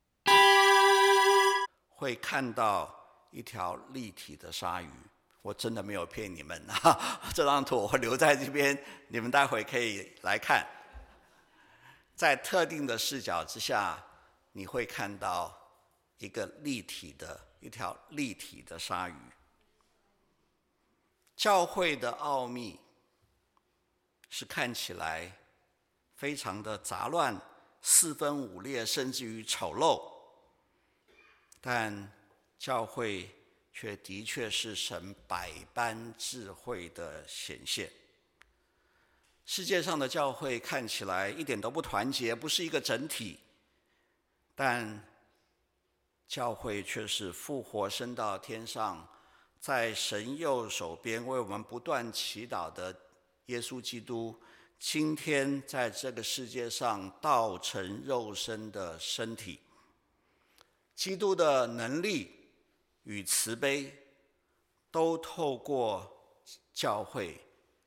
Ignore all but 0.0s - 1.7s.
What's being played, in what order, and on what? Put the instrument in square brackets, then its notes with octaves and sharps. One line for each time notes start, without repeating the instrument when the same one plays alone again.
[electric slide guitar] G4 [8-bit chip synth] B5 G#6